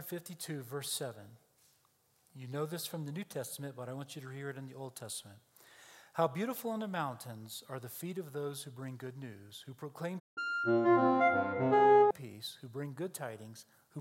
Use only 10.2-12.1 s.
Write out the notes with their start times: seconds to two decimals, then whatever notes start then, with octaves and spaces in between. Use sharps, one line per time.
10.38 F6
10.66 A#2
10.84 F4
10.96 C4
11.20 F5
11.32 G2
11.58 C3
11.71 G#4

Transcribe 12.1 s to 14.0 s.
peace, who bring good tidings, who